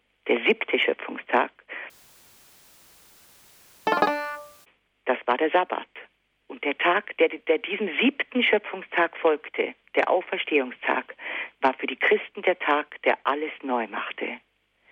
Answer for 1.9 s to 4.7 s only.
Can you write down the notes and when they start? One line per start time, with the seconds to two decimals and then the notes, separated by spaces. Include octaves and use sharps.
3.87 A4
3.92 F4
3.97 D4
4.02 G#4
4.07 D4